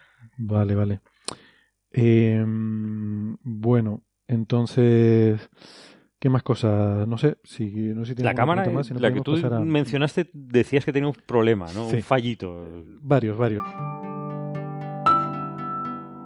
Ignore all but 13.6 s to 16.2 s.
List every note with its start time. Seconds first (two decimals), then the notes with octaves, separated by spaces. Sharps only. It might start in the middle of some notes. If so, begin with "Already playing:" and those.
Already playing: G3 D6
13.78 D3
14.03 G3
14.30 B3
14.55 G3
14.81 B3
15.06 E4 E6
15.33 B3
15.58 B3
15.85 B3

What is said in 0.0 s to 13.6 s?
Vale, vale. Em, bueno, entonces ¿Qué más cosas? No sé si no sé si La cámara, la que tú mencionaste, decías que tenía un problema, ¿no? Un fallito. Varios, varios.